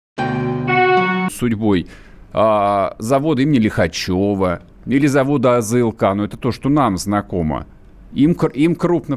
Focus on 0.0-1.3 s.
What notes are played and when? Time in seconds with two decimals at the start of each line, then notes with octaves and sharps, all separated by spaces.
0.18 D2 B2 G5
0.67 F#4
0.97 F#3